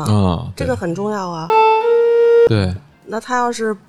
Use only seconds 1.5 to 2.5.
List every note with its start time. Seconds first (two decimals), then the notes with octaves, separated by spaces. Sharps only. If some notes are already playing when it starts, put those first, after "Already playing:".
Already playing: A4
1.84 A#4